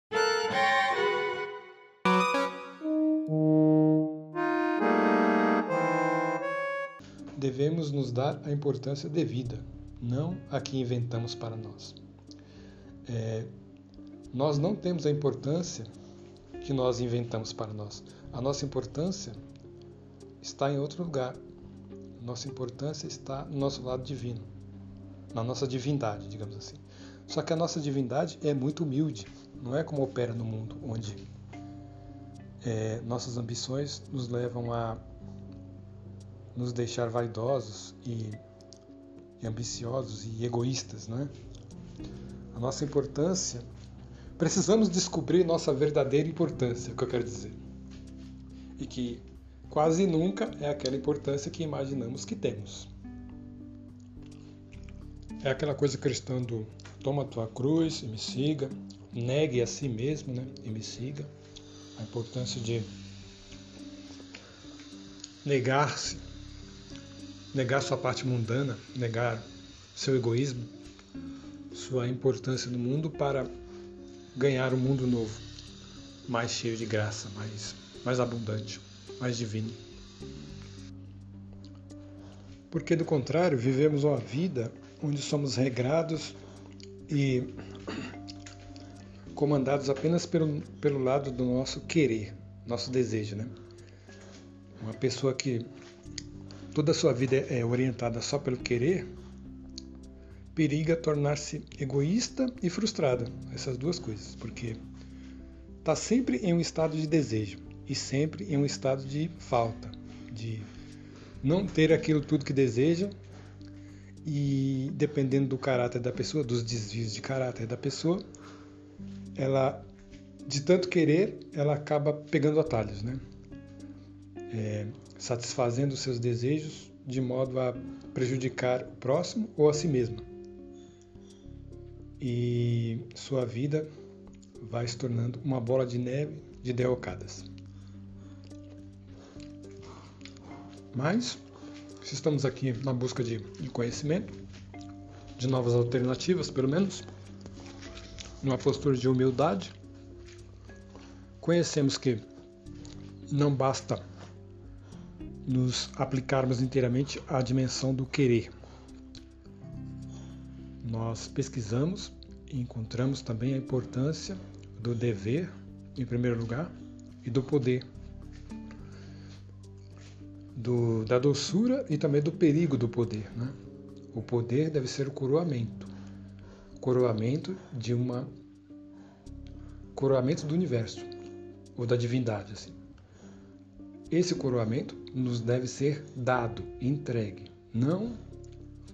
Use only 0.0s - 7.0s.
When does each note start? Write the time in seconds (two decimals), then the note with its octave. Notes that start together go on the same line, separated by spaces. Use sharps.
0.12 A4 A#4 F5 F#6
0.51 C#5 G5 C6 C#6 A6 A#6
0.93 F#4 G#4 B4 F#5
2.05 F#3 B4 D6
2.20 D#6
2.34 C#4
2.82 D#4
3.29 D#3
4.35 D#4 F4
4.80 G3 A3 A#3 D#4 G#4
5.69 D#3 E3 C5
6.42 C#5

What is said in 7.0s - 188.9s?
devemos nos dar a importância devida não a que inventamos para nós. É, nós não temos a importância que nós inventamos para nós. A nossa importância está em outro lugar. Nossa importância está no nosso lado divino, na nossa divindade, digamos assim. Só que a nossa divindade é muito humilde, não é como opera no mundo, onde é, nossas ambições nos levam a nos deixar vaidosos e e ambiciosos e egoístas, né? A nossa importância, precisamos descobrir nossa verdadeira importância, é o que eu quero dizer. E que quase nunca é aquela importância que imaginamos que temos. É aquela coisa cristã do toma tua cruz e me siga, negue a si mesmo né, e me siga. A importância de negar-se negar sua parte mundana, negar seu egoísmo, sua importância no mundo para ganhar um mundo novo, mais cheio de graça, mais, mais abundante, mais divino. Porque, do contrário, vivemos uma vida onde somos regrados e comandados apenas pelo, pelo lado do nosso querer, nosso desejo. Né? Uma pessoa que toda a sua vida é orientada só pelo querer, periga tornar-se egoísta e frustrada. Essas duas coisas, porque está sempre em um estado de desejo e sempre em um estado de falta, de não ter aquilo tudo que deseja e dependendo do caráter da pessoa, dos desvios de caráter da pessoa, ela de tanto querer, ela acaba pegando atalhos, né? É, satisfazendo seus desejos de modo a prejudicar o próximo ou a si mesmo. E sua vida vai se tornando uma bola de neve de derrocadas. Mas, se estamos aqui na busca de, de conhecimento, de novas alternativas, pelo menos, numa postura de humildade, conhecemos que não basta nos aplicarmos inteiramente à dimensão do querer. Nós pesquisamos e encontramos também a importância do dever, em primeiro lugar, e do poder, do, da doçura e também do perigo do poder. Né? O poder deve ser o coroamento coroamento de uma coroamento do universo ou da divindade assim. Esse coroamento nos deve ser dado, entregue, não